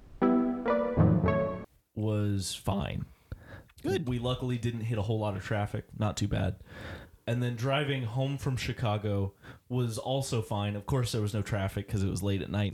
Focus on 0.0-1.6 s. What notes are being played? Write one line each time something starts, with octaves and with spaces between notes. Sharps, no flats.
G3 B3 E4
A#3 B4 D5
F2 A2 D#3 F3 F#3
F#2 A3 C#5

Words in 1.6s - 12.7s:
was fine. Good. We luckily didn't hit a whole lot of traffic, not too bad. And then driving home from Chicago was also fine. Of course, there was no traffic because it was late at night.